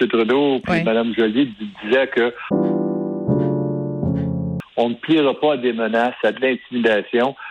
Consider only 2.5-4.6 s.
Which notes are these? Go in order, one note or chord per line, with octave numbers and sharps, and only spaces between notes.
E3 G3 B3 D4 F4
C#3 F#3 A3 D4 F4
F2 C#3 F3 A3 C#4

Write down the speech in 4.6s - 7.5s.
on ne pliera pas à des menaces, à de l'intimidation,